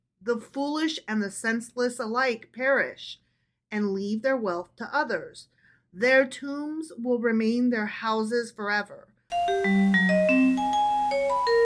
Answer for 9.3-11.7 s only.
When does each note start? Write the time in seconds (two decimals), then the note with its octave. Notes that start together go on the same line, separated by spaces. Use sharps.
9.32 F5
9.48 G4
9.64 G3
9.94 F#3
10.09 D#5
10.29 C4
10.57 G#5
10.73 G#5
11.11 C#5
11.30 B5
11.47 A#4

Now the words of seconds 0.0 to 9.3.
The foolish and the senseless alike perish and leave their wealth to others. Their tombs will remain their houses forever,